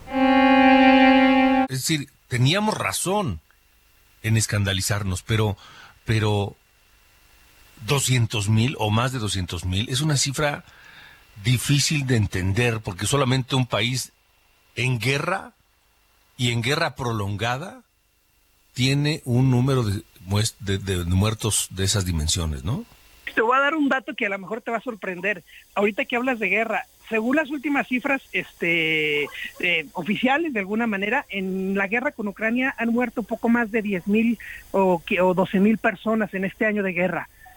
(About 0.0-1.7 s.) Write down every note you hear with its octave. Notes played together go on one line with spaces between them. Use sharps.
C4 C#4